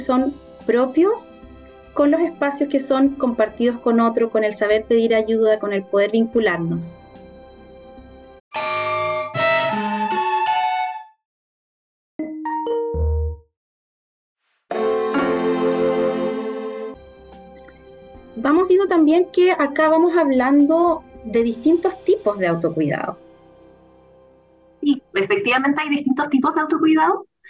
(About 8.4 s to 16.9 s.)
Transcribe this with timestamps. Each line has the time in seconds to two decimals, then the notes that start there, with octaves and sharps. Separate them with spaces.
8.56 D#5 A5 D6
9.35 C3 D#5 E5 A#5
9.73 G#3 A5
10.12 F#4
10.47 F#5
12.19 D#4
12.45 A#5
12.67 A#4
12.94 D#2
14.71 A3 C4 F#4 C5 F#5
15.14 F3 C#4 F#4